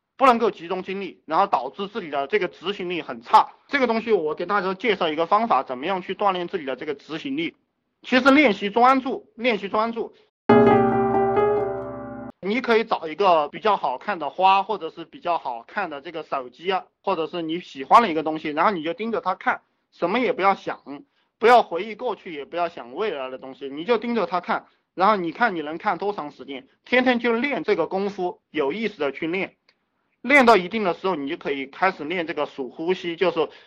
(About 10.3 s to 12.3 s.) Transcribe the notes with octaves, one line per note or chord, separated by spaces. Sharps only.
C2 A#2 G#4
G#4
G4
G4
G4
G#4
G4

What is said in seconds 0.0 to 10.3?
不能够集中精力，然后导致自己的这个执行力很差。这个东西我给大家介绍一个方法，怎么样去锻炼自己的这个执行力？其实练习专注，练习专注，